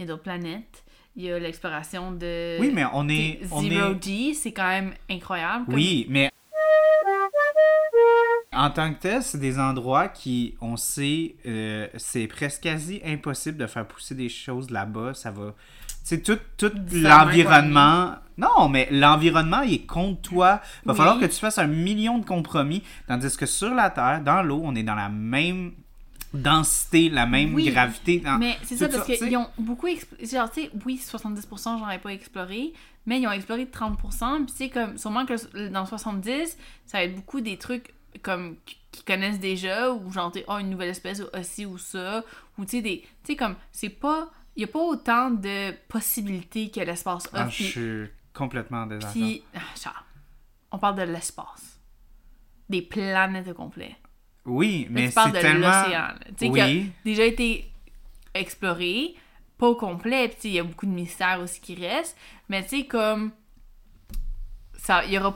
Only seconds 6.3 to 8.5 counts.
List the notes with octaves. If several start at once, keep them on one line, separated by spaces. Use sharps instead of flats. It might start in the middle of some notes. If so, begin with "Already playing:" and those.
D#5
G4
D5
D#5
A#4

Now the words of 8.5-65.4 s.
en tant que tel, c'est des endroits qui, on sait, euh, c'est presque quasi impossible de faire pousser des choses là-bas. Ça va. C'est tout, tout l'environnement. Non, mais l'environnement, il est contre toi. Il va Oui. falloir que tu fasses un million de compromis. Tandis que sur la Terre, dans l'eau, on est dans la même densité, la même Oui, gravité. dans- Mais c'est ça, parce qu'ils ont beaucoup exploré. Genre, tu sais, oui, 70%, j'en ai pas exploré, mais ils ont exploré 30%. Puis, c'est comme, sûrement que dans 70, ça va être beaucoup des trucs comme qu'ils connaissent déjà, ou genre, oh, une nouvelle espèce, ou aussi, ou ça. Ou, tu sais, des. Tu sais, comme, c'est pas. Il y a pas autant de possibilités que l'espace offre. Ah, je suis complètement en désaccord. puis, ah, on parle de l'espace. Des planètes au complet. Oui, mais tu parles c'est de tellement. l'océan. là. Tu sais, qui a Oui. déjà été exploré, pas au complet, puis il y a beaucoup de mystères aussi qui restent, mais tu sais, comme. Il y aura